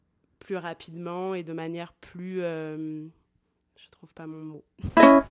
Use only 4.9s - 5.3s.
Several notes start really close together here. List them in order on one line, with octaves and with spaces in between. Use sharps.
E4 D#5 C#4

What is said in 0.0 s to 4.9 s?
plus rapidement et de manière plus... Euh, je trouve pas mon mot.